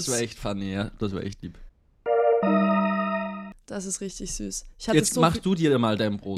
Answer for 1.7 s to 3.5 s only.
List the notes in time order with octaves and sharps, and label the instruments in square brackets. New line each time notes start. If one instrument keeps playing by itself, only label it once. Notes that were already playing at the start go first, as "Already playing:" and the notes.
[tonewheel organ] A#4 D5 F5
[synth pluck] G3 D#4 [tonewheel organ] E5 A#5 D#6